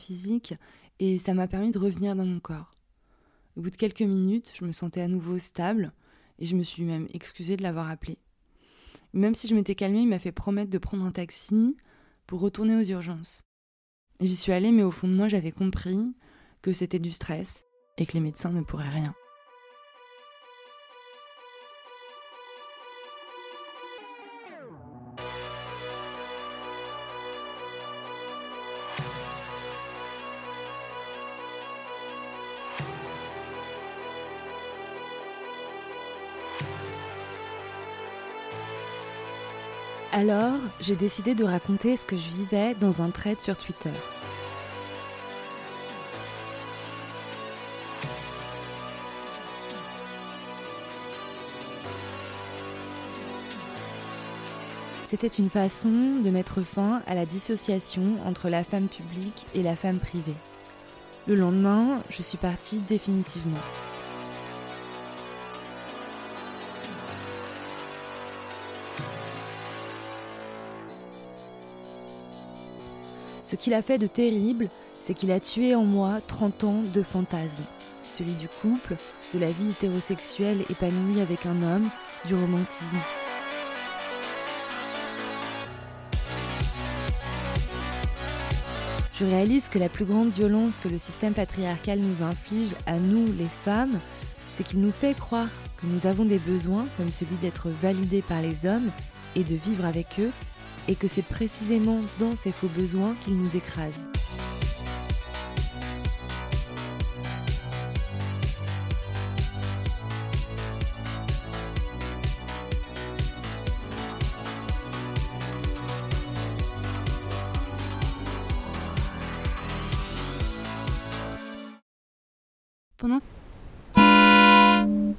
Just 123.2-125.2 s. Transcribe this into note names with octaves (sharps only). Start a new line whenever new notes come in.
G#3 C#4 D4 F4 B4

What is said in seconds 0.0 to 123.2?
physique et ça m'a permis de revenir dans mon corps. Au bout de quelques minutes, je me sentais à nouveau stable et je me suis même excusée de l'avoir appelé. Même si je m'étais calmée, il m'a fait promettre de prendre un taxi pour retourner aux urgences. J'y suis allée, mais au fond de moi, j'avais compris que c'était du stress et que les médecins ne pourraient rien. Alors, j'ai décidé de raconter ce que je vivais dans un thread sur Twitter. C'était une façon de mettre fin à la dissociation entre la femme publique et la femme privée. Le lendemain, je suis partie définitivement. Ce qu'il a fait de terrible, c'est qu'il a tué en moi 30 ans de fantasmes. Celui du couple, de la vie hétérosexuelle épanouie avec un homme, du romantisme. Je réalise que la plus grande violence que le système patriarcal nous inflige à nous, les femmes, c'est qu'il nous fait croire que nous avons des besoins, comme celui d'être validés par les hommes et de vivre avec eux, et que c'est précisément dans ces faux besoins qu'ils nous écrasent. Pendant